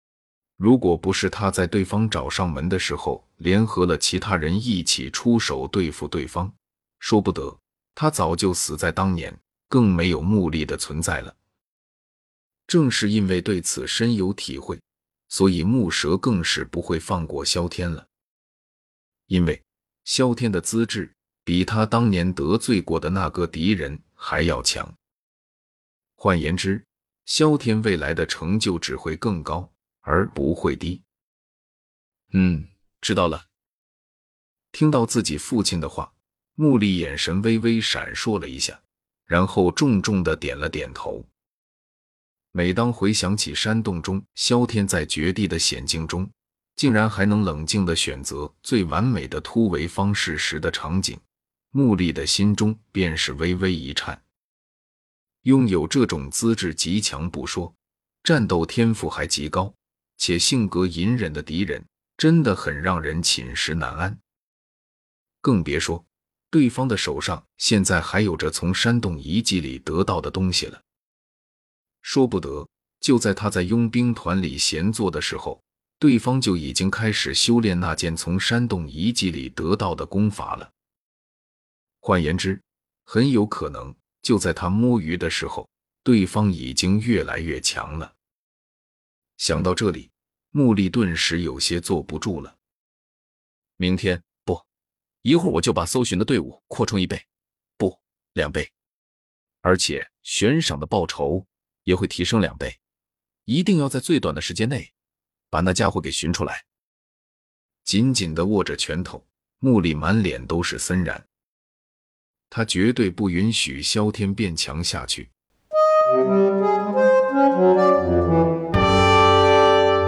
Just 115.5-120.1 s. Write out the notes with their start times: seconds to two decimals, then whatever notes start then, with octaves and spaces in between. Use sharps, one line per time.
115.74 D#5
116.08 C3
116.24 G3
116.60 G#4
116.82 G#3
116.95 C5
117.31 C#4
117.54 F#3
117.76 D5
117.96 F2
118.24 E3
118.74 F#2 G4 A4 D5